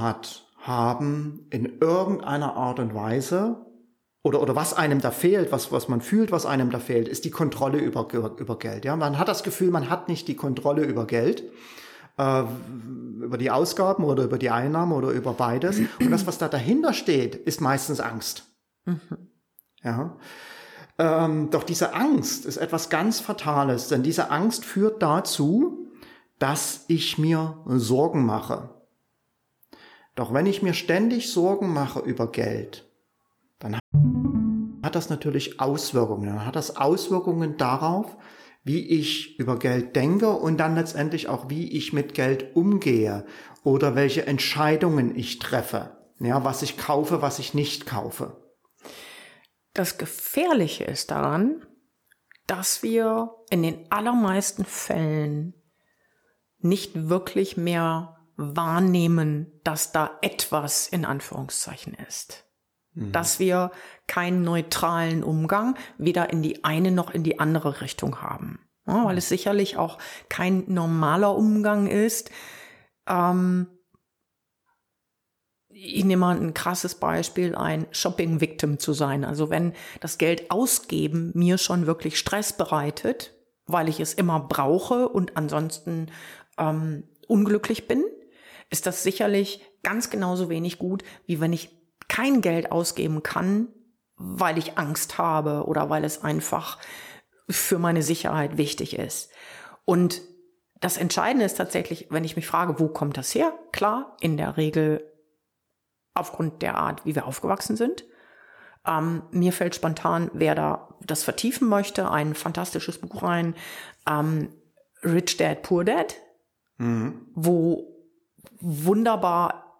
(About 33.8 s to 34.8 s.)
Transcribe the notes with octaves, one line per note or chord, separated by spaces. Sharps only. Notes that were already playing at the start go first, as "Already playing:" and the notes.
D3
B3
B3
C#4
A3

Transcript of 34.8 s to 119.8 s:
hat das natürlich Auswirkungen. Dann hat das Auswirkungen darauf, wie ich über Geld denke und dann letztendlich auch, wie ich mit Geld umgehe oder welche Entscheidungen ich treffe. Ja, was ich kaufe, was ich nicht kaufe. Das Gefährliche ist daran, dass wir in den allermeisten Fällen nicht wirklich mehr wahrnehmen, dass da etwas in Anführungszeichen ist. Mhm. Dass wir keinen neutralen Umgang weder in die eine noch in die andere Richtung haben. Ja, weil es sicherlich auch kein normaler Umgang ist. Ähm, ich nehme mal ein krasses Beispiel, ein Shopping-Victim zu sein. Also wenn das Geld ausgeben mir schon wirklich Stress bereitet, weil ich es immer brauche und ansonsten ähm, unglücklich bin, ist das sicherlich ganz genauso wenig gut, wie wenn ich kein Geld ausgeben kann, weil ich Angst habe oder weil es einfach für meine Sicherheit wichtig ist. Und das Entscheidende ist tatsächlich, wenn ich mich frage, wo kommt das her? Klar, in der Regel aufgrund der Art, wie wir aufgewachsen sind. Ähm, mir fällt spontan, wer da das vertiefen möchte, ein fantastisches Buch rein, ähm, Rich Dad, Poor Dad, mhm. wo wunderbar